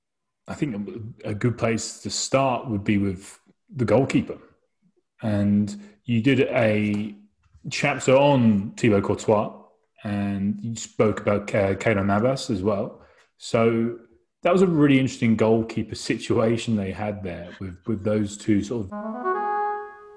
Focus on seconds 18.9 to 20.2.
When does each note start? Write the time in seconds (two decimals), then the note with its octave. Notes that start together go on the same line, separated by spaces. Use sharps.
18.91 G#3
19.02 A3
19.13 B3
19.24 F#4
19.34 G#4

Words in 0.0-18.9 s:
I think a good place to start would be with the goalkeeper. And you did a chapter on Thibaut Courtois, and you spoke about uh, Navas as well. So that was a really interesting goalkeeper situation they had there with, with those two sort